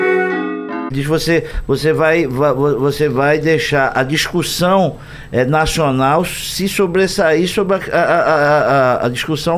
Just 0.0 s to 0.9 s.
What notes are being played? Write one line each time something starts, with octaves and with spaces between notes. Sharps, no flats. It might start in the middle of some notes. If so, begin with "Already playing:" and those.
Already playing: F#3 C#4 F#4 G#4
C4 D#4 G#4
A3 C4 E4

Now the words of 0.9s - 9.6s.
diz você você vai, va- você vai deixar a discussão eh, nacional se sobressair sobre a, a- a- a- discussão